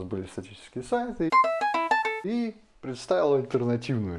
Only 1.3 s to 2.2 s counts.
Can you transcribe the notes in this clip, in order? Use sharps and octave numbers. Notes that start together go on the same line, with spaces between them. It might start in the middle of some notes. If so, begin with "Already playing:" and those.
C6
E5
G#5
E4
A5
A4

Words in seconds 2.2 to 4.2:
и представил альтернативную